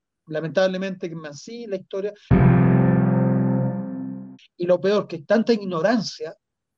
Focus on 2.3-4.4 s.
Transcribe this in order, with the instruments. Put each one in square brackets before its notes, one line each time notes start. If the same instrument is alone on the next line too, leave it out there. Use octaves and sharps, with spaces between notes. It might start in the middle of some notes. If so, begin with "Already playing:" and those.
[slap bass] C3 F3 G3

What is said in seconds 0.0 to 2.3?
lamentablemente, que mancillan la historia,